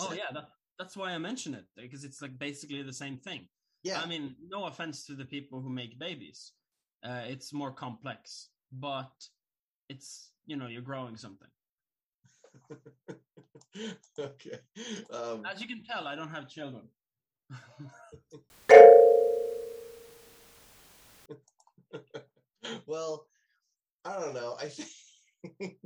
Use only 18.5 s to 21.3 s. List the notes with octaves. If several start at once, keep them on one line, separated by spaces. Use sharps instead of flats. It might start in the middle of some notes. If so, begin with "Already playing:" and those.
A4 A#4 C5 C#5 F5 F#5